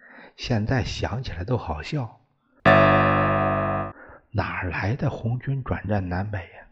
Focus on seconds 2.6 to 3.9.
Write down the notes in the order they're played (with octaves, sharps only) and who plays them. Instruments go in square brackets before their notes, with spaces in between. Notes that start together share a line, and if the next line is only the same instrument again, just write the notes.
[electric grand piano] G1 C#5 E5 F#5 A6